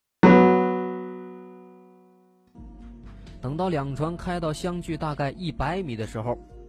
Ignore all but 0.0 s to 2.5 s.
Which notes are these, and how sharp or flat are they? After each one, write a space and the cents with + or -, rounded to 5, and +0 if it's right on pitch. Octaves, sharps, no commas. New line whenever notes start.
F#3 -5 B3 +0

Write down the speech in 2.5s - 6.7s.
等到两船开到相距大概一百米的时候，